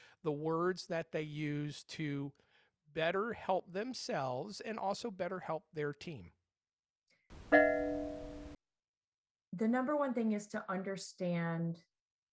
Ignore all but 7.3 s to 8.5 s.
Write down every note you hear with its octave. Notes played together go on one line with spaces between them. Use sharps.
D4 B4 D#5 E5 F#5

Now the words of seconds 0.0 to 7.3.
the words that they use to better help themselves and also better help their team?